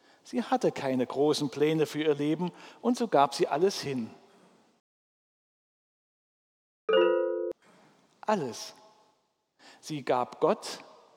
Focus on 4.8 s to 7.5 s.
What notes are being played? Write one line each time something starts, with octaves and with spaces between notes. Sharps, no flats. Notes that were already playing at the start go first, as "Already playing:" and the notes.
F4 A4 B4 C5